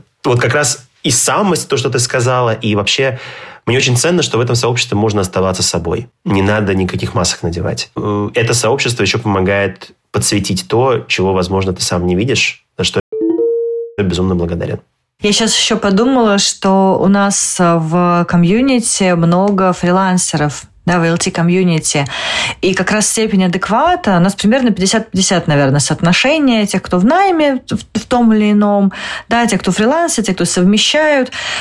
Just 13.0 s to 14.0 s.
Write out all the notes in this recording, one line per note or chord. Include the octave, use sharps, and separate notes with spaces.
A4
E4
F4
A#4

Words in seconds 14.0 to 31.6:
я безумно благодарен. Я сейчас еще подумала, что у нас в комьюнити много фрилансеров, да, в LT-комьюнити. И как раз степень адеквата у нас примерно 50-50, наверное, соотношение тех, кто в найме в, в том или ином, да, те, кто фрилансер, те, кто совмещают.